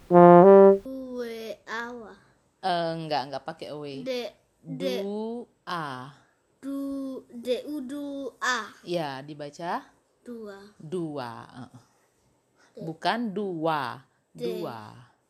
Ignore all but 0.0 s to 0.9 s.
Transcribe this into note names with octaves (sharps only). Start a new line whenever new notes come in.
F3
G3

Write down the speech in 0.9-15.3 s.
w a. Eh, enggak enggak pakai away. d d Du a. du d u du a Ya, dibaca dua dua. eh. Bukan dua, dua,